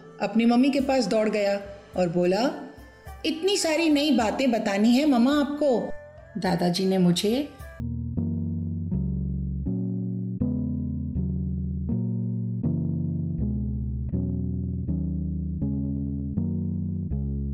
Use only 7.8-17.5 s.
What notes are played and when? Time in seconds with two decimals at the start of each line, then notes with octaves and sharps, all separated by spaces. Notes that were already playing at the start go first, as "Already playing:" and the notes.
Already playing: E2 B2 A#3
8.17 F#2 E3 A#3
8.91 C#2 C#3 F#3
9.66 A#2 F#3 C#4
10.40 E2 C#3 G#3 B3
11.15 D#2 C#3 F#3
11.89 A#2 F#3 A#3
12.63 F#2 C#3 E3 A#3
13.38 C#2 B2 G#3
14.12 E2 B2 F#3 C#4
14.87 D#2 D#3 F#3 C#4
15.61 D#2 C#3 G#3 C#4
16.36 F#2 D#3 F#3 A#3
17.10 C#2 C#3 G#3